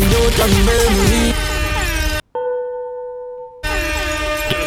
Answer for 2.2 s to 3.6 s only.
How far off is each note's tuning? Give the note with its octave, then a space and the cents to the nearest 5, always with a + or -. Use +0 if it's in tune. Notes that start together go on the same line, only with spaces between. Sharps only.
B4 +5 A5 +30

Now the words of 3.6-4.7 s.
The